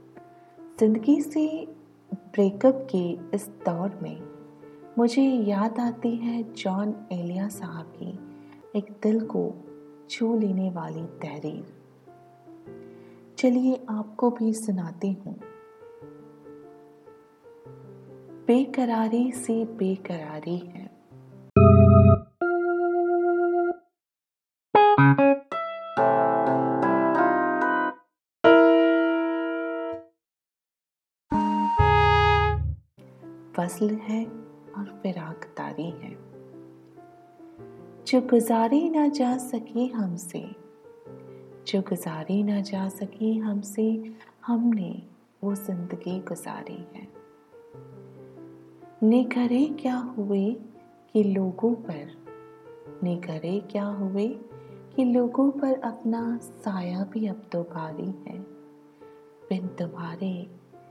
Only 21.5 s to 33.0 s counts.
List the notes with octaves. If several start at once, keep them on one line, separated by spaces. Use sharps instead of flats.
F#2 B2 G3 G#3 E5 D#6
F4 F5
G#4
C#3
C#4
E5
A2 C3 E3
C3
G3 E4
D#4 F4
B4
E4 A#4
G#3 D4 A#5
D#2 G#2 C#3 G#4